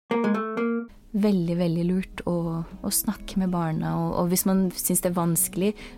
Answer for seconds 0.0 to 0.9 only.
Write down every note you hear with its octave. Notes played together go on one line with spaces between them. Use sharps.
A#3
G#3
A3
A#3